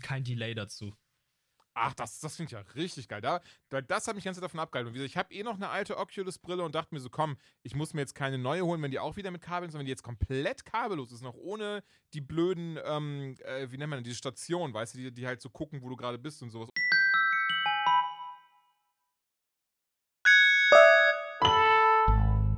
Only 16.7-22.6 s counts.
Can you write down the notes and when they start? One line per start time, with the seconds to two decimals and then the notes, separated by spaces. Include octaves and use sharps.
16.76 B6
16.92 G6
17.14 E6
17.33 C#7
17.50 F#7
17.66 G#5
17.86 B5
20.25 F#6 G#6 C#7
20.72 D5 E5 D#6
21.42 A4 B5 F#7
22.08 G#1